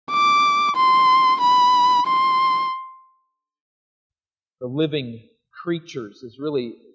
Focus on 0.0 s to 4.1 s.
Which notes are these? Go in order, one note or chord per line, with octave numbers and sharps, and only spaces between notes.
D6
C6
B5
C6